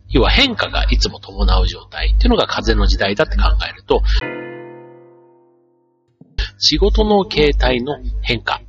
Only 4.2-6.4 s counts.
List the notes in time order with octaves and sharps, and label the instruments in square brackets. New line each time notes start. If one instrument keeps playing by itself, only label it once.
[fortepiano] C3 A3 D#4 [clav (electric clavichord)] F4 B4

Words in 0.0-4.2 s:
要は変化がいつも伴う状態っていうのが風の時代だって考えると、